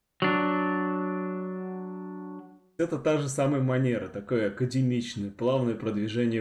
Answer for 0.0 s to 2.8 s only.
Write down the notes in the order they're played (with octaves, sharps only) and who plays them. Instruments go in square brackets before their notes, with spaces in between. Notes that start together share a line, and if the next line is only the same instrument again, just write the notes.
[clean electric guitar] F#3 D4